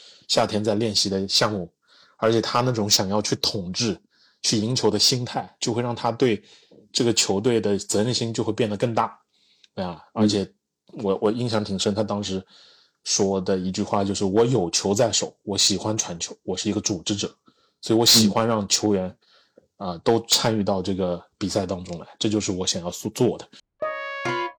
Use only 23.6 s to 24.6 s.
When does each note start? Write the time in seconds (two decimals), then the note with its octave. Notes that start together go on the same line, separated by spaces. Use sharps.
23.82 C#5 D#5
24.25 F4 B4